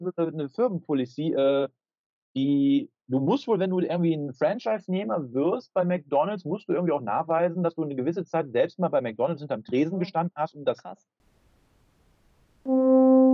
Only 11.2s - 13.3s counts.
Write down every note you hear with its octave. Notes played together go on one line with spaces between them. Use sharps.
C4